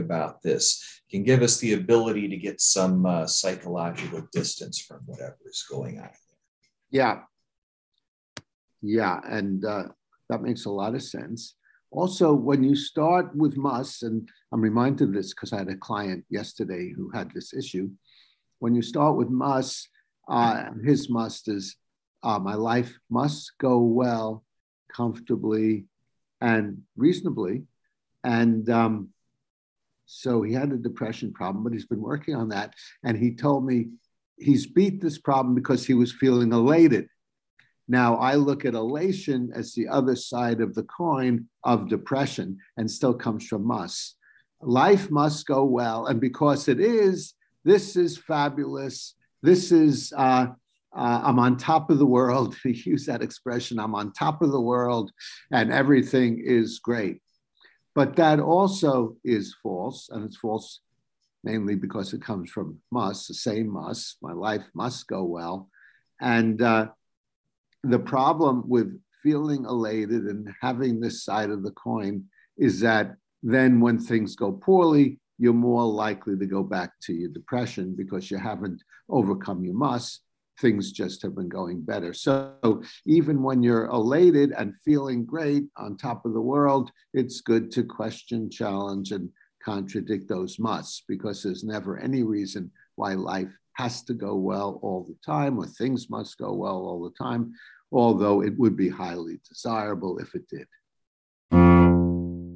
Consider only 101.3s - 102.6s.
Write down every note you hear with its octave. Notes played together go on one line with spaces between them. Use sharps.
F2